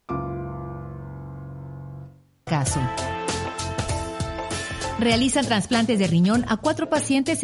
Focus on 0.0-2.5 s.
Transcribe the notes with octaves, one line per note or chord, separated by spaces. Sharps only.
F#1 C#2 F4 D6